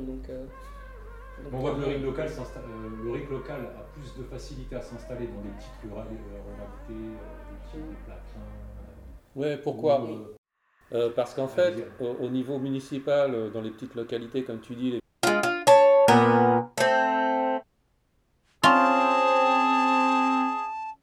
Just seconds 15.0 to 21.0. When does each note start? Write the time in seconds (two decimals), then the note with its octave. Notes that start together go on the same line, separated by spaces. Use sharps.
15.23 G#3 F4
15.43 F4
15.67 C#5 A5
16.08 A#2 B3 A#4
16.78 A3 C4
18.63 C4 C#4 F4 G#4 A5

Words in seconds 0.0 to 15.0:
Donc, on voit que le RIC local, euh, local a plus de facilité à s'installer dans des petites ruralités, euh, des petits platins. Ouais, pourquoi euh, Parce qu'en fait, au, niveau municipal, dans les petites localités, comme tu dis, les